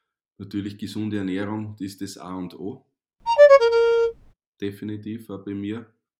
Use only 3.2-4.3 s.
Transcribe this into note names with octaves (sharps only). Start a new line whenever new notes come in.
A#5
D5
C#5
A#4
A#4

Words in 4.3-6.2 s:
definitiv auch bei mir.